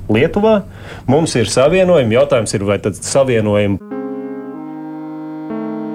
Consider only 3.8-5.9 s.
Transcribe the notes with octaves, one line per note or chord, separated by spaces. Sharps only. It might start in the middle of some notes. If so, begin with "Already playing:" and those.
Already playing: G#3
C#3 C4
C#3
D#3
A3